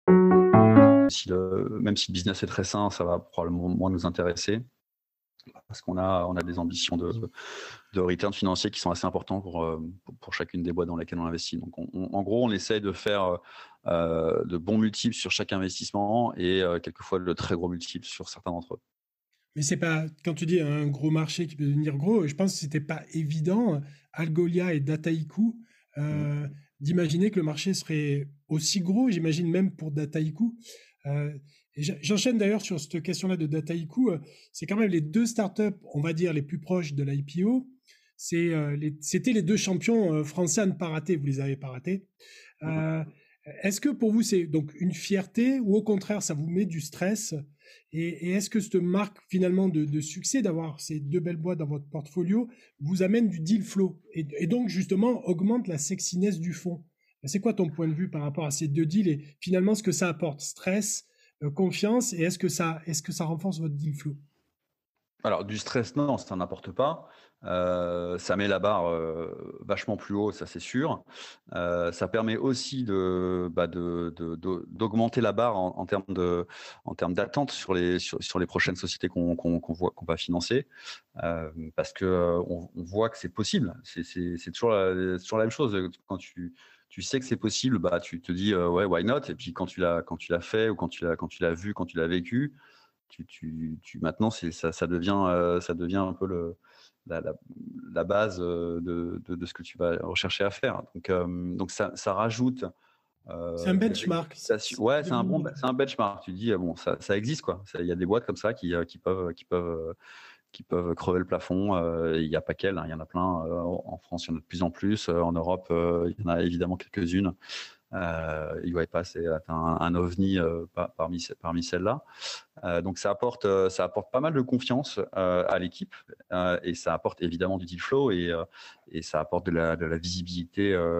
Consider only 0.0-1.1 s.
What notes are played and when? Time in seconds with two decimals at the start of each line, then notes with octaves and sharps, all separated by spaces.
0.08 F#3
0.31 F#4
0.53 A2
0.76 C#4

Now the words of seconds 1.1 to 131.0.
si le, même si le business est très sain, ça va probablement moins nous intéresser parce qu'on a on a des ambitions de de return financier qui sont assez importants pour euh, pour chacune des boîtes dans lesquelles on investit. Donc en gros, on essaye de faire euh, de bons multiples sur chaque investissement et euh, quelquefois de très gros multiples sur certains d'entre eux. Mais c'est pas quand tu dis un gros marché qui peut devenir gros, je pense que c'était pas évident Algolia et Dataiku euh, mm. d'imaginer que le marché serait aussi gros. J'imagine même pour Dataiku. Euh, J'enchaîne d'ailleurs sur cette question-là de Dataiku. Euh, c'est quand même les deux startups, on va dire, les plus proches de l'IPO. C'est, euh, c'était les deux champions euh, français à ne pas rater. Vous les avez pas ratés. Euh, est-ce que pour vous c'est donc une fierté ou au contraire ça vous met du stress? Et, est-ce que cette marque finalement de, de succès d'avoir ces deux belles boîtes dans votre portfolio vous amène du deal flow? Et, et donc justement augmente la sexiness du fond? C'est quoi ton point de vue par rapport à ces deux deals et finalement ce que ça apporte? Stress euh, confiance et est-ce que ça est-ce que ça renforce votre deal flow? Alors du stress, non, ça n'importe pas. Euh, ça met la barre euh, vachement plus haut, ça c'est sûr. Euh, ça permet aussi de bah, d'augmenter la barre en, termes de en termes d'attente sur les sur, les prochaines sociétés qu'on qu'on voit qu'on va financer, parce que on, voit que c'est possible. C'est c'est toujours la, toujours la même chose quand tu tu sais que c'est possible, bah tu te dis ouais why not? Et puis quand tu l'as quand tu l'as fait ou quand tu l'as quand tu l'as vu quand tu l'as vécu tu, tu, tu maintenant c'est ça, ça devient euh, ça devient un peu le la, la, la base euh, de, de, de, ce que tu vas rechercher à faire. Donc euh, donc ça, ça rajoute. c'est un benchmark. Ça, ouais, c'est un bon, c'est un benchmark. Tu dis bon, ça, ça existe quoi. Il y a des boîtes comme ça qui, qui peuvent qui peuvent qui peuvent crever le plafond. Il n'y a pas qu'elles, hein, il y en a plein. en France, il y en a de plus en plus. en Europe, il y en a évidemment quelques-unes. Euh, UiPath est un, un ovni euh, parmi parmi celles-là. Euh, donc ça apporte euh, ça apporte pas mal de confiance euh, à l'équipe et ça apporte évidemment du deal flow et et ça apporte de la de la visibilité